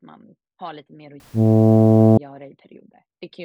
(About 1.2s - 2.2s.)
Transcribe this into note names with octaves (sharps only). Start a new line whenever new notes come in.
A2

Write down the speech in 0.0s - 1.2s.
man har lite mer att